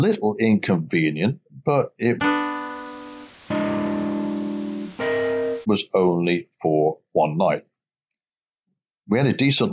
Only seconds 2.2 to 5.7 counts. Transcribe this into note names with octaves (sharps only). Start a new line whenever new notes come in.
B3 D4
F#3 G#3 D4 E4 D#5
C4 A#4 D#5 E5